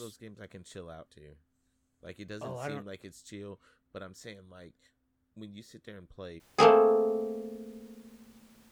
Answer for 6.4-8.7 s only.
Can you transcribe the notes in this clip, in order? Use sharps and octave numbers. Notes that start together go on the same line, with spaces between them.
A3 A#3 C4 G#4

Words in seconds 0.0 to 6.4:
those games I can chill out to. Like it doesn't Oh, seem like it's chill, but I'm saying like when you sit there and play